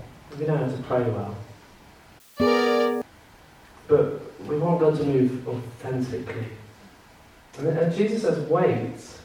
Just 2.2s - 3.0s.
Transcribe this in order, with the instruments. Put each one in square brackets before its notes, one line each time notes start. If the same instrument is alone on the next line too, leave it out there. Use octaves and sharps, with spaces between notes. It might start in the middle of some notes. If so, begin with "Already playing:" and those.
[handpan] B3 G#4 [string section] A#4 D5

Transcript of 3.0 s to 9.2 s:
But we want God to move authentically. And, and Jesus says, wait